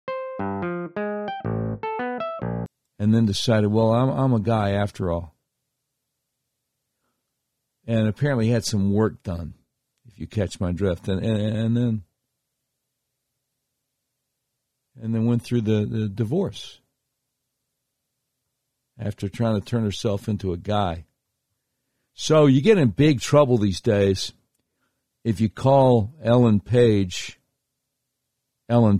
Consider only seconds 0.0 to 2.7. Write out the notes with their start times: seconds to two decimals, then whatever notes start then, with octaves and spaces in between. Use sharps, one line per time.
0.08 C5
0.39 G2
0.62 F3
0.96 G#3
1.28 G5
1.45 A1
1.83 A4
1.99 B3
2.20 E5
2.42 A#1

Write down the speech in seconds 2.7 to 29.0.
and then decided, well, I'm I'm a guy after all, and apparently had some work done, if you catch my drift, and and, and then and then went through the, the divorce. After trying to turn herself into a guy. So you get in big trouble these days if you call Ellen Page Ellen